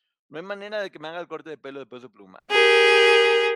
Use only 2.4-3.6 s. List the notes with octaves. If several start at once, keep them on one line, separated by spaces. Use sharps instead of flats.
G4 G#4 A#4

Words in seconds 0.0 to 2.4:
No hay manera de que me haga el corte de pelo de peso pluma.